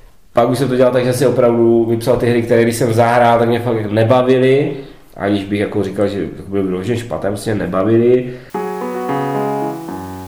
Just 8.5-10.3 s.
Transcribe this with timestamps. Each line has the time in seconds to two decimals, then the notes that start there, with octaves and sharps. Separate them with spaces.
8.54 F#3 G#4
8.81 B3
8.94 F#4
9.09 C#3
9.35 G#3
9.62 E3
9.88 F#2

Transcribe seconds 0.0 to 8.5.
pak už jsem to dělal tak, že si opravdu vypsal ty hry, které když jsem zahrál, tak mě fakt nebavily. Aniž bych jako říkal, že byl vyložen špatně, prostě nebavili.